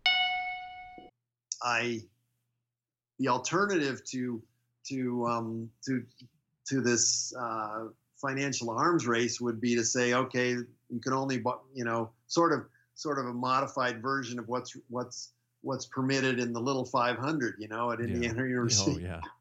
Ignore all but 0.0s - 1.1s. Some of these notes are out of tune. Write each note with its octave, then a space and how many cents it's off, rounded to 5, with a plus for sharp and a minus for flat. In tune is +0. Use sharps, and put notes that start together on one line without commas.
F#5 -15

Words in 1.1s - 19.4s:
I the alternative to to um, to to this uh, financial arms race would be to say, okay, you can only, you know, sort of sort of a modified version of what's what's what's permitted in the little 500, you know, at Indiana Oh, University, yeah.